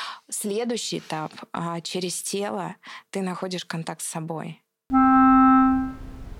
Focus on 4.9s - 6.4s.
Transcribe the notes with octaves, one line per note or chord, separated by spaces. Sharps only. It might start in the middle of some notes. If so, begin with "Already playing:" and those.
C4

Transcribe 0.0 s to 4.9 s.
следующий этап а, через тело ты находишь контакт с собой.